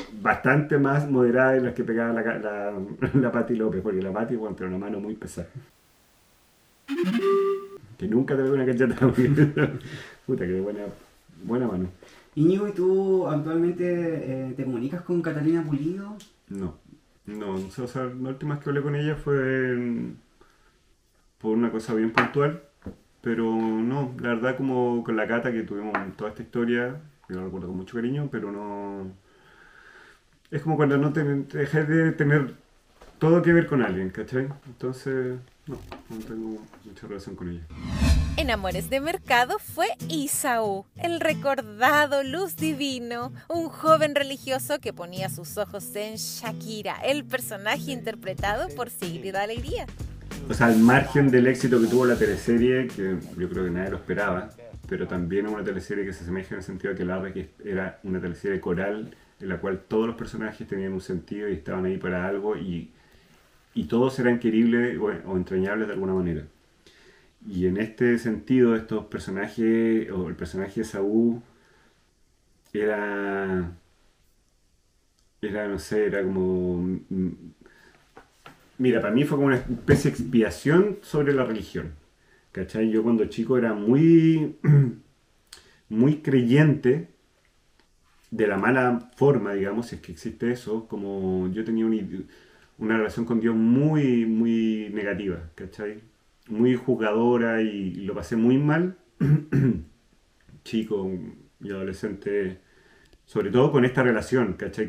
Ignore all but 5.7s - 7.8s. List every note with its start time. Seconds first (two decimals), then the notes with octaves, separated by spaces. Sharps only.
6.89 C#4
6.97 F4
7.05 F#3
7.13 A#3
7.20 G4